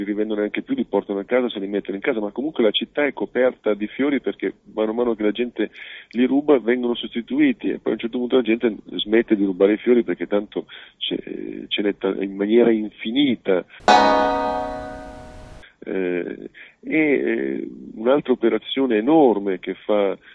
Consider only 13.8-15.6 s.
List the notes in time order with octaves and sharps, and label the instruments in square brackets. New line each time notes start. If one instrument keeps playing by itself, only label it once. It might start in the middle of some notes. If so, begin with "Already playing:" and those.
[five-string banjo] B3 C#4 D#4 A4 B4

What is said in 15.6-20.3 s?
Eh, e eh, un'altra operazione enorme che fa